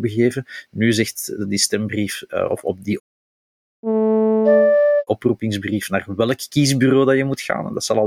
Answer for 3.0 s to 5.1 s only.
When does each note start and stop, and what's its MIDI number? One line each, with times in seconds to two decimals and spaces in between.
3.86 4.69 57
4.46 4.99 74